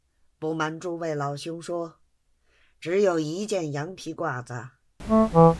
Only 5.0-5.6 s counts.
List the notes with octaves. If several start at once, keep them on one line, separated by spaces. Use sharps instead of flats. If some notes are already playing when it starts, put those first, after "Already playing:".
A3
E3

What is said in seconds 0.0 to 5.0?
不瞒诸位老兄说，只有一件羊皮褂子，